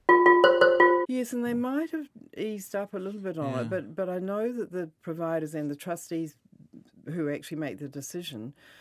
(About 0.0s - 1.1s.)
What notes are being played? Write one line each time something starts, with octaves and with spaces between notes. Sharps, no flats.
F4
F4
C5
C5
F4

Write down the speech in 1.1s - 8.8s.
yes, and they might have eased up a little bit on Yeah. it, but but I know that the providers and the trustees who actually make the decision